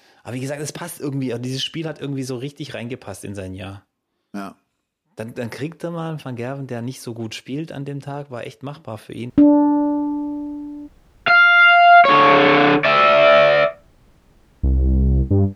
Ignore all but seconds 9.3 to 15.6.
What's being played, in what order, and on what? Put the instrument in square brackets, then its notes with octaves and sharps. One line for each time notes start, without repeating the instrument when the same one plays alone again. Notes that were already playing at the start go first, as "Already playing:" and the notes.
[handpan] D4
[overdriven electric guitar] F5
D3 C#5
D5 E5
[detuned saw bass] C2
G2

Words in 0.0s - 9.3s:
Aber wie gesagt, es passt irgendwie. Dieses Spiel hat irgendwie so richtig reingepasst in sein Jahr. Ja. Dann, dann kriegt er mal einen Van Gerven, der nicht so gut spielt an dem Tag, war echt machbar für ihn.